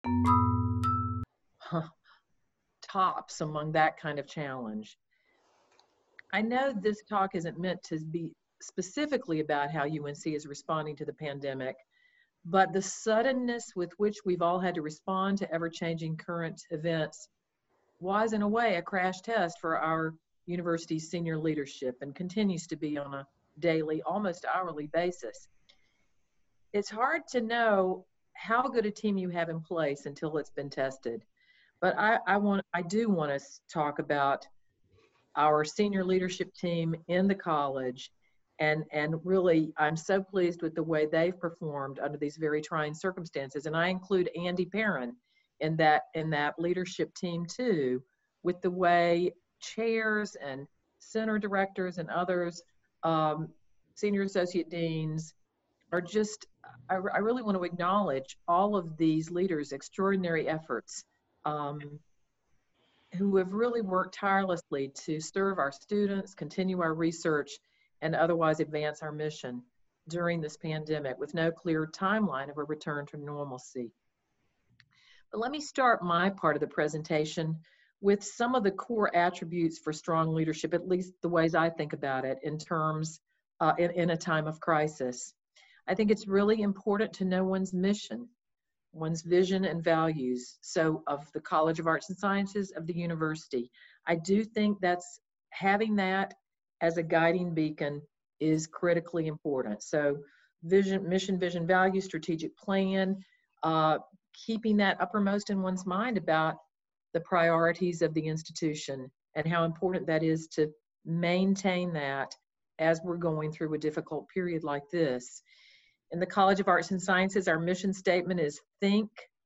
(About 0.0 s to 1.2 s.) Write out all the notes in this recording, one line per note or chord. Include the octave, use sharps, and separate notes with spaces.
F#2 B3
A2 B5 D#6 E6
E6